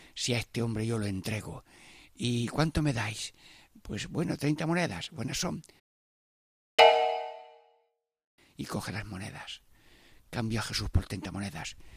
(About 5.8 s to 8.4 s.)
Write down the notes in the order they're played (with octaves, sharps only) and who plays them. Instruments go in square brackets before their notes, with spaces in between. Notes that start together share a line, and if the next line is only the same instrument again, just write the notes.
[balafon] A#4 D#5 E5 F#5 G#5 A5